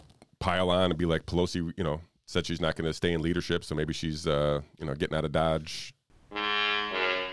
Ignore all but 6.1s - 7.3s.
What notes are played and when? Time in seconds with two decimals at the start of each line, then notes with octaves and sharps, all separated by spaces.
6.32 G#2
6.91 F#2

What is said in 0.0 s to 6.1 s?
pile on and be like Pelosi, you know, said she's not going to stay in leadership, so maybe she's, uh, you know, getting out of Dodge.